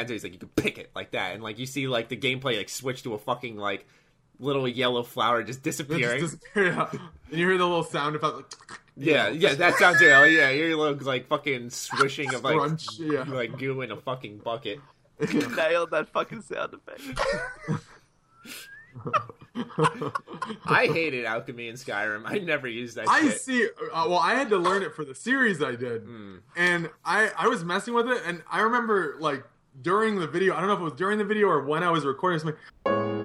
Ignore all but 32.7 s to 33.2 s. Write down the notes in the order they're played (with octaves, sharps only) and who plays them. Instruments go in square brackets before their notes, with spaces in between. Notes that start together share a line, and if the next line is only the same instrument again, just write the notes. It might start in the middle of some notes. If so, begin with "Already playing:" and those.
[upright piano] A2 G#3 B3 C#5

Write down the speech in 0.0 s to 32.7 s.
into. it. He's like, you could pick it like that, and like you see like the gameplay like switch to a fucking like little yellow flower just It just disappearing. disappear, yeah. And you hear the little sound effect, like, yeah, yeah, that sounds real. Yeah, you hear little like fucking swishing of like Crunch, yeah. like goo in a fucking bucket. Nailed that fucking sound effect. I hated alchemy in Skyrim. I never used that. I shit. see. Uh, well, I had to learn it for the series I did, Hmm. and I I was messing with it, and I remember like during the video. I don't know if it was during the video or when I was recording something.